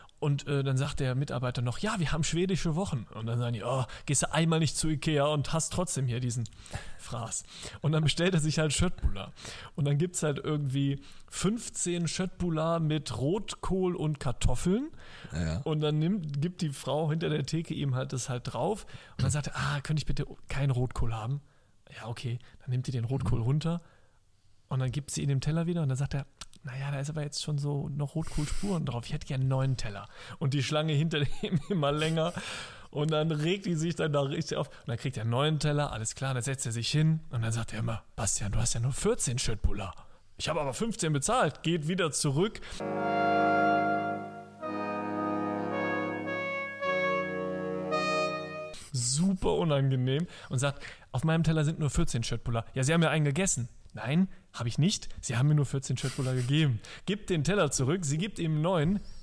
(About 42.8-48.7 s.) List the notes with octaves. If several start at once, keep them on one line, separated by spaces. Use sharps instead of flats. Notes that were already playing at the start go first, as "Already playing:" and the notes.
Already playing: G#2 D#3 F#3 A#3
F5
G#2 F3 B3 D#4 D#5
D#5
C#5
C#5
F#2 D#3 F#3 C#5
D#5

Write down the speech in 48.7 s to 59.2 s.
super unangenehm und sagt, auf meinem Teller sind nur 14 Schöttbullar. Ja, Sie haben ja einen gegessen. Nein, habe ich nicht. Sie haben mir nur 14 Schöttbullar gegeben. Gibt den Teller zurück, sie gibt ihm einen neuen.